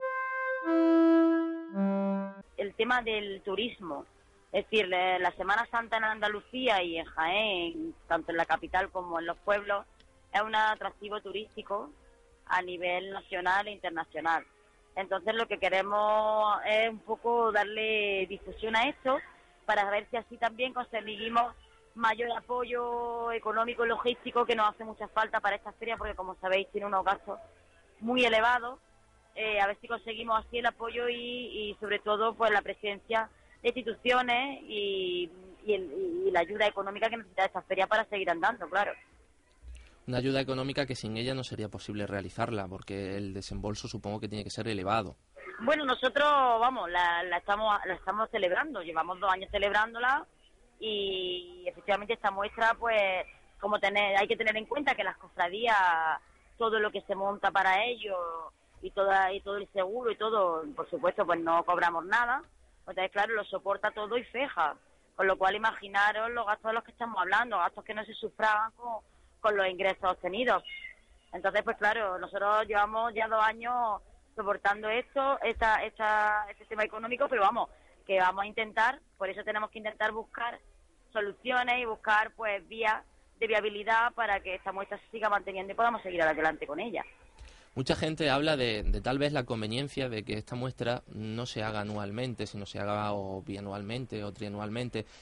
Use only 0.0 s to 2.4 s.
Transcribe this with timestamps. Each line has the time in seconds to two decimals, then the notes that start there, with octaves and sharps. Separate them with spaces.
0.01 C5
0.65 E4
1.71 G3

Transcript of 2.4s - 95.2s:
el tema del turismo es decir la Semana Santa en Andalucía y en Jaén tanto en la capital como en los pueblos es un atractivo turístico a nivel nacional e internacional. Entonces lo que queremos es un poco darle difusión a esto para ver si así también conseguimos mayor apoyo económico y logístico que nos hace mucha falta para esta feria porque como sabéis tiene unos gastos muy elevados. Eh, a ver si conseguimos así el apoyo y, sobre todo pues la presencia de instituciones y, y, la ayuda económica que necesita esta feria para seguir andando, claro. Una ayuda económica que sin ella no sería posible realizarla porque el desembolso supongo que tiene que ser elevado. Bueno, nosotros, vamos, la, estamos la estamos celebrando, llevamos dos años celebrándola y efectivamente esta muestra, pues, como tener, hay que tener en cuenta que las cofradías, todo lo que se monta para ellos y, toda, y todo el seguro y todo, por supuesto, pues no cobramos nada. Entonces, claro, lo soporta todo y feja. Con lo cual, imaginaros los gastos de los que estamos hablando, gastos que no se sufragan con, con los ingresos obtenidos. Entonces, pues claro, nosotros llevamos ya dos años soportando esto, esta, esta, este tema económico, pero vamos, que vamos a intentar, por eso tenemos que intentar buscar soluciones y buscar pues vías de viabilidad para que esta muestra se siga manteniendo y podamos seguir adelante con ella. Mucha gente habla de, de, tal vez la conveniencia de que esta muestra no se haga anualmente, sino se haga o bianualmente o trianualmente,